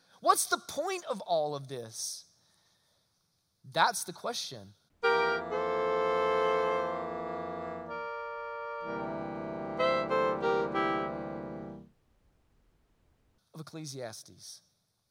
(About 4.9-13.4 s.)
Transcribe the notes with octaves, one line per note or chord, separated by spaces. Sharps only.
F2 E3 A#3 G4 A#4
A4 C5
A#4 D5
D2 C3 E3 G3 A#3
C5 E5
A4 C5
G4 A#4
E4 G4